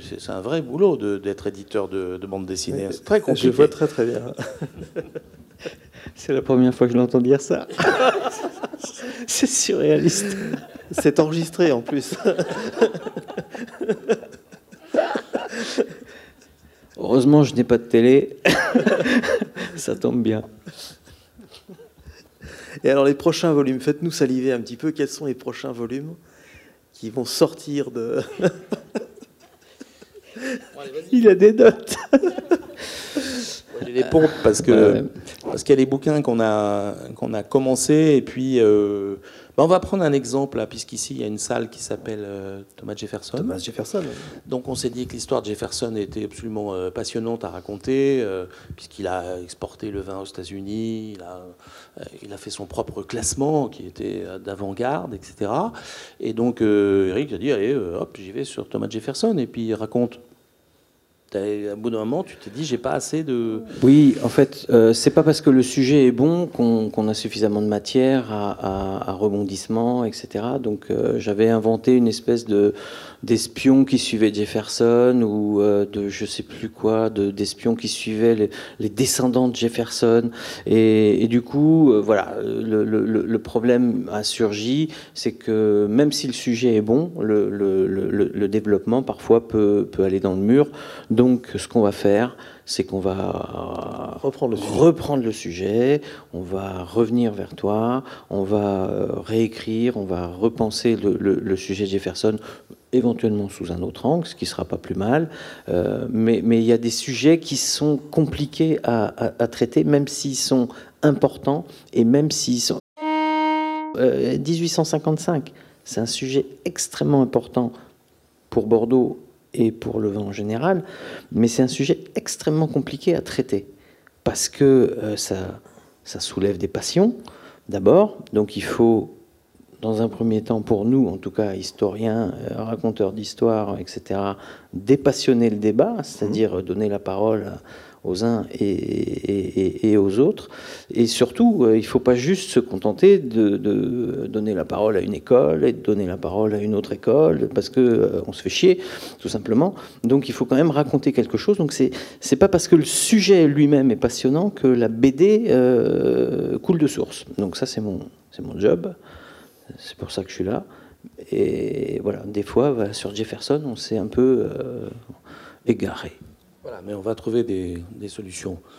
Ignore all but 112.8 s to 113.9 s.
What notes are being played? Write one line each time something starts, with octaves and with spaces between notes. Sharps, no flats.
D#4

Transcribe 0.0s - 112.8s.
c'est un vrai boulot d'être éditeur de, bande dessinée. C'est très compliqué. Je vois très très bien. C'est la première fois que je l'entends dire ça. C'est surréaliste. C'est enregistré en plus. Heureusement, je n'ai pas de télé. ça tombe bien. Et alors, les prochains volumes, faites-nous saliver un petit peu. Quels sont les prochains volumes qui vont sortir de. Il a des notes. J'ai des pompes parce que parce qu'il y a des bouquins qu'on a qu'on a commencé et puis euh, ben, on va prendre un exemple puisqu'ici il y a une salle qui s'appelle euh, Thomas Jefferson. Thomas Jefferson. Donc on s'est dit que l'histoire de Jefferson était absolument euh, passionnante à raconter puisqu'il a exporté le vin aux États-Unis, il a il a fait son propre classement qui était d'avant-garde, etc. Et donc Eric a dit allez hop j'y vais sur Thomas Jefferson et puis il raconte à bout d'un moment, tu t'es dit, j'ai pas assez de. Oui, en fait, euh, c'est pas parce que le sujet est bon qu'on a suffisamment de matière à, rebondissement, etc. Donc, euh, j'avais inventé une espèce de d'espions qui suivaient Jefferson ou euh, de je sais plus quoi, d'espions qui suivaient les, descendants de Jefferson. Et, du coup, voilà, le, le, problème a surgi, c'est que même si le sujet est bon, le, le développement parfois peut, peut aller dans le mur. Donc, ce qu'on va faire, c'est qu'on va reprendre le, reprendre le, sujet, on va revenir vers toi, on va euh, réécrire, on va repenser le, sujet de Jefferson, éventuellement sous un autre angle, ce qui ne sera pas plus mal. Euh, mais, il y a des sujets qui sont compliqués à, traiter, même s'ils sont importants, et même s'ils sont...